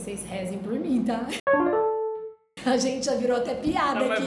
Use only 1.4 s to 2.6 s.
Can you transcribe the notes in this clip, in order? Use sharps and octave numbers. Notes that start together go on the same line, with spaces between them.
C#5
D4
F4
D5
A4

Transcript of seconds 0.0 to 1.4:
Vocês rezem por mim, tá?